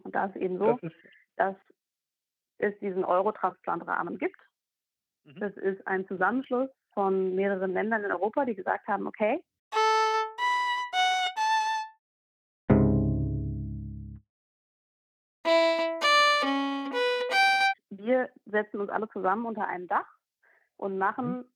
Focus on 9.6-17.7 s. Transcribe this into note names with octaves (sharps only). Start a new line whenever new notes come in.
A4
B5
F#5
A5
C#2 G#2 C3
E4
D5
C#4
B4
G5